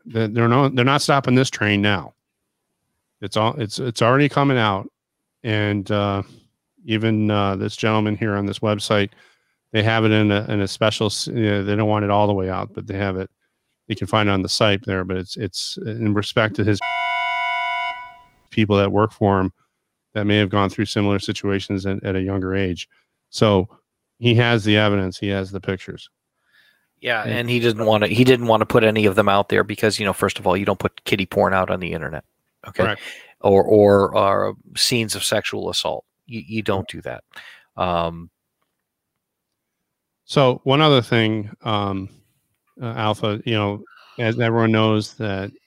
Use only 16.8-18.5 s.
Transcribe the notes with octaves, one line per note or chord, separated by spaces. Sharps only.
F5 F#5 B5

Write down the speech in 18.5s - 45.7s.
people that work for him that may have gone through similar situations at, at a younger age. So he has the evidence. He has the pictures. Yeah, and he didn't want to. He didn't want to put any of them out there because you know, first of all, you don't put kitty porn out on the internet, okay, Correct. or or or scenes of sexual assault. You you don't do that. Um, so one other thing, um, uh, Alpha, you know, as everyone knows that